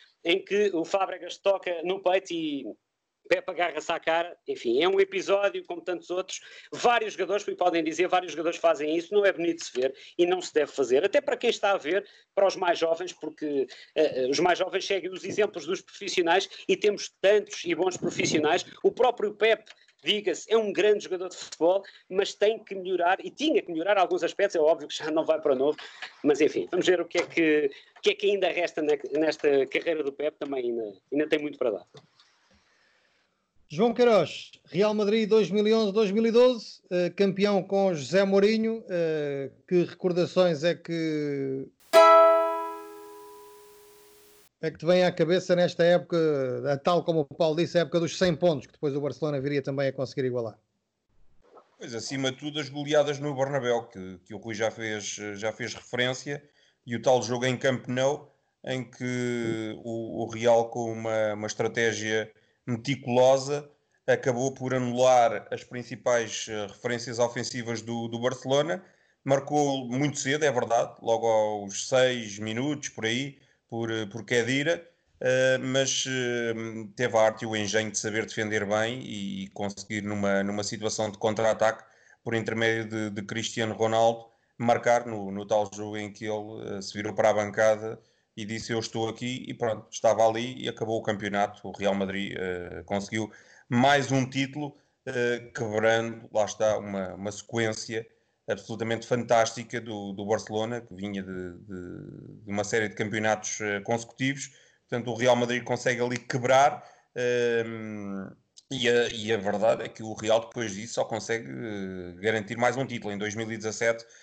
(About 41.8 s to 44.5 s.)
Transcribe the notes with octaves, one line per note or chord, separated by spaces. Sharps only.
E4 G#4 E5 B5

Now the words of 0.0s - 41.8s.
em que o Fábregas toca no peito e Pepe agarra-se à cara, enfim, é um episódio como tantos outros. Vários jogadores, podem dizer, vários jogadores fazem isso, não é bonito de se ver e não se deve fazer, até para quem está a ver, para os mais jovens, porque uh, os mais jovens seguem os exemplos dos profissionais e temos tantos e bons profissionais. O próprio Pepe diga-se, é um grande jogador de futebol, mas tem que melhorar, e tinha que melhorar alguns aspectos, é óbvio que já não vai para novo, mas enfim, vamos ver o que é que, o que, é que ainda resta nesta carreira do Pep, também ainda, ainda tem muito para dar. João Queiroz, Real Madrid 2011-2012, eh, campeão com José Mourinho, eh, que recordações é que,